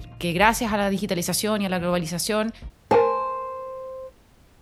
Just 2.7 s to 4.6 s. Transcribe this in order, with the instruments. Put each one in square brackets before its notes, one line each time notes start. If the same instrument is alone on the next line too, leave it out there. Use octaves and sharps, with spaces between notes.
[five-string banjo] A#4 G#5 A5 [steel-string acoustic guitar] C5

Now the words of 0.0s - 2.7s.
que, gracias a la digitalización y a la globalización